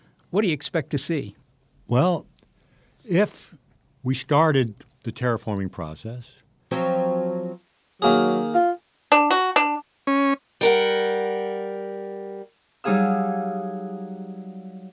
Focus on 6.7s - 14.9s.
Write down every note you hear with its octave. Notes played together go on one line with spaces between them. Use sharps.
F3 F#3 C4
D#3 F#3 A#3 G#4
F4
D4
F#4
D4
C#4
G3 A#4 F#5
F#3 G3 D#4 G#4 F5 E6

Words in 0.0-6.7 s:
what do you expect to see? Well, if we started the terraforming process,